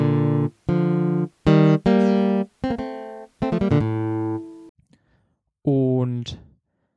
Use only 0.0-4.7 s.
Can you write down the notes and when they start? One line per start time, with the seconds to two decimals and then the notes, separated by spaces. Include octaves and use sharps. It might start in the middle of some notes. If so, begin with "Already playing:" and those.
Already playing: A#2 D3
0.69 D3 F3
1.47 D#3 G3
1.86 G3 A#3
2.64 C4
2.70 A#3
2.78 A3 C4
3.42 A3 C4
3.52 F3 A3
3.61 G3 A#3
3.71 A#2 D3
3.80 A2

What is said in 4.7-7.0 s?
Und